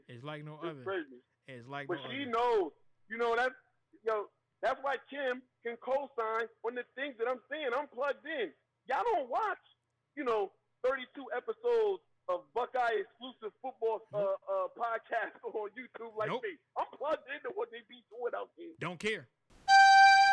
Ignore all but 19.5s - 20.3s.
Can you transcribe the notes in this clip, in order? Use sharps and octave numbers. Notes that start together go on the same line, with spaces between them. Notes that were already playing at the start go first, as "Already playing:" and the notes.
G5